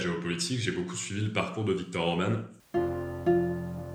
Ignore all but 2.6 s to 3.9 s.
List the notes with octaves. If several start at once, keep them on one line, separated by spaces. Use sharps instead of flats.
F1 F2 F3 D4 F4
F1 F2 F3 D4 F4
F3 D4